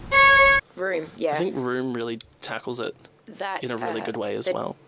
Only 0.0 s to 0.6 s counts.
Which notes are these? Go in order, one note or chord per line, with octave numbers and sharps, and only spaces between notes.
C#5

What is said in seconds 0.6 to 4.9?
Room, yeah. I think Room really tackles it. that in a really uh, good way as the, well.